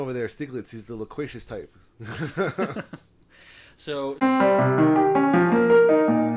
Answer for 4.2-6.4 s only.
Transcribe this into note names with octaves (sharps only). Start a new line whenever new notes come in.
C4
G3
C3
D#3
G4
C#4
F3
A#3
A#4
D#4
A#2